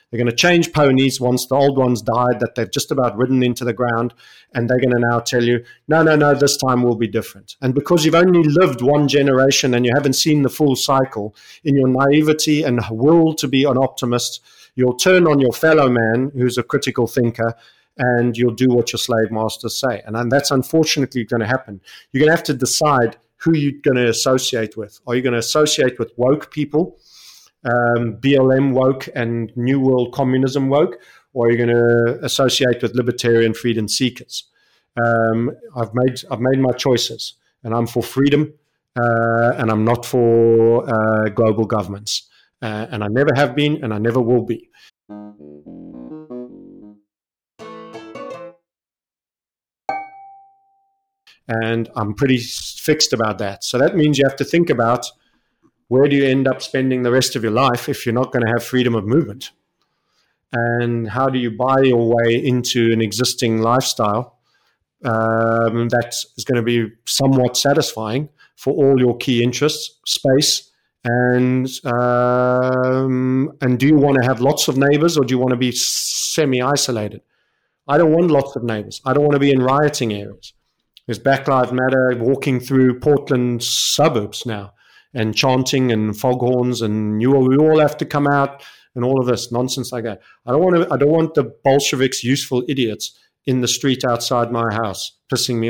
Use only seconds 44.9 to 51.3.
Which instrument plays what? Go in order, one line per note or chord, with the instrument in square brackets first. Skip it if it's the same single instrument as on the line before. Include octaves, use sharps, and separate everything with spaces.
[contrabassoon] G#2
D2
F1
B1
D#3
B2
F#1
G#2
[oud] E3 A3
F#2 E4 A4
B3 D4 C#5
E3 C5
[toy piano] G5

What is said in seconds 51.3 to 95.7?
and I'm pretty fixed about that. So that means you have to think about where do you end up spending the rest of your life if you're not going to have freedom of movement and how do you buy your way into an existing lifestyle um, that is going to be somewhat satisfying for all your key interests, space, and um, and do you want to have lots of neighbors or do you want to be semi-isolated? I don't want lots of neighbors. I don't want to be in rioting areas. There's Black Lives Matter walking through Portland suburbs now and chanting and foghorns and you all, we all have to come out and all of this nonsense like that. I don't want to. I don't want the Bolsheviks, useful idiots, in the street outside my house pissing me